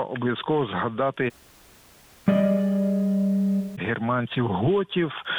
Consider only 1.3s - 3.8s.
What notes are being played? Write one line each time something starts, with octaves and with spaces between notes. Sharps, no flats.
G3 G#4 D5 D#5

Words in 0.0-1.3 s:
обов'язково згадати